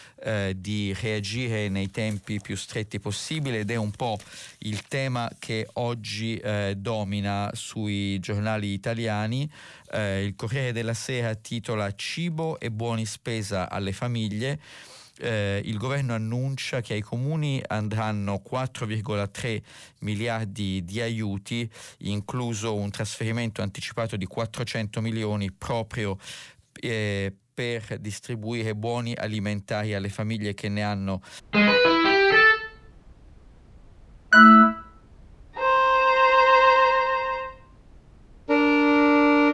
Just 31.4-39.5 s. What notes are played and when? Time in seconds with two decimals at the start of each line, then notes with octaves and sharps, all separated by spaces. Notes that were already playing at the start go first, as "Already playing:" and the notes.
31.55 G#3
31.68 B4
31.85 E4
32.05 G4
32.32 A4
34.33 A3 E4 E5 F#6
35.57 C5 A#5
38.49 D4 A#4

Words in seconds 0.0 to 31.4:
eh, di reagire nei tempi più stretti possibile ed è un po' il tema che oggi eh, domina sui giornali italiani. Eh, il Corriere della Sera titola Cibo e buoni spesa alle famiglie. Eh, il governo annuncia che ai comuni andranno 4,3 miliardi di aiuti, incluso un trasferimento anticipato di 400 milioni proprio eh, per distribuire buoni alimentari alle famiglie che ne hanno